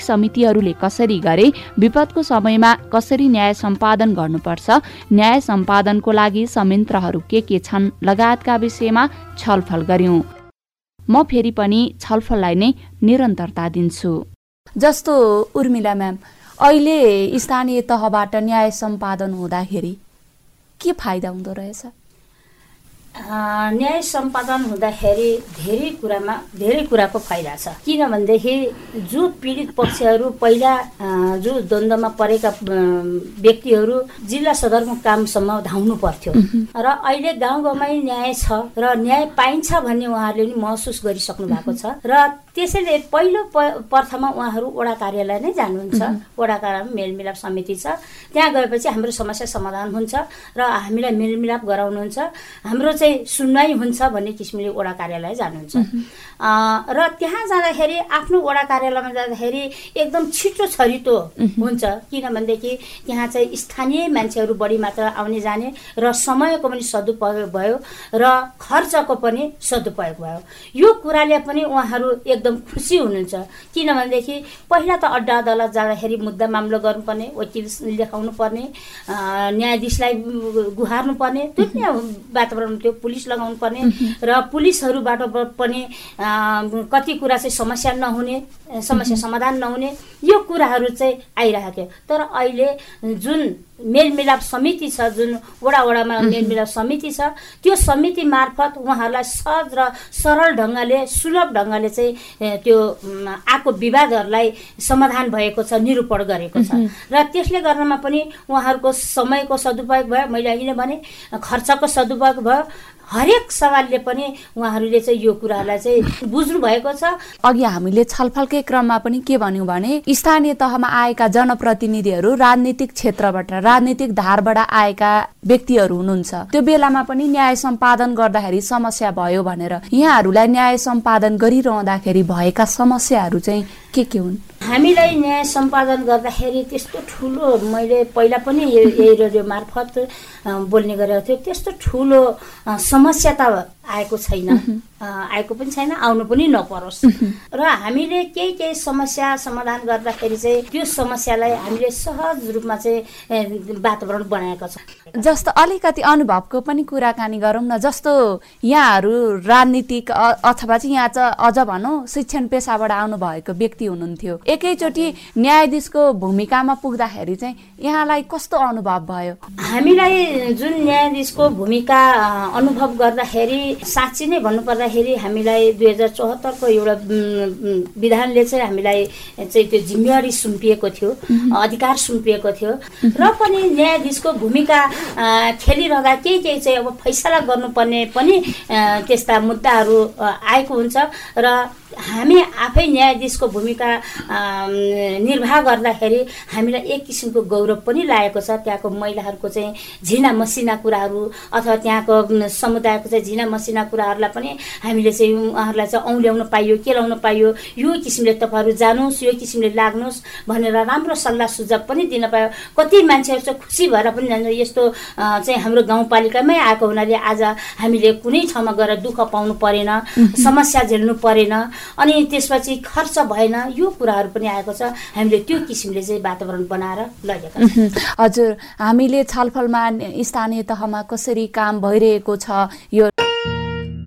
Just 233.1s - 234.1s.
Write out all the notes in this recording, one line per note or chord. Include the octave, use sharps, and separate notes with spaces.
A#4 F7
E2 A#2